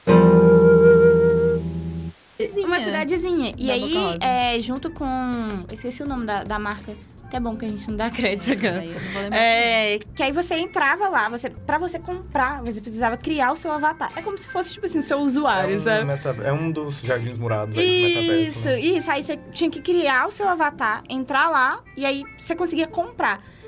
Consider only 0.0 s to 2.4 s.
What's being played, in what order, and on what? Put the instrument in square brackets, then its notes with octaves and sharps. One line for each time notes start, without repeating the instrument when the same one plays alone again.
[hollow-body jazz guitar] E2 F3 G3 [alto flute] A#4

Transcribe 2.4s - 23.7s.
cidadezinha. Uma cidadezinha. E da aí, é, junto com. Eu esqueci o nome da, da marca. Até bom que a gente não dá crédito agora. É, que aí você entrava lá, você, pra você comprar, você precisava criar o seu avatar. É como se fosse, tipo assim, seu usuário, é, um sabe? meta- é um dos jardins murados aí do metaverso Isso, né? isso. Aí você tinha que criar o seu avatar, entrar lá e aí você conseguia comprar.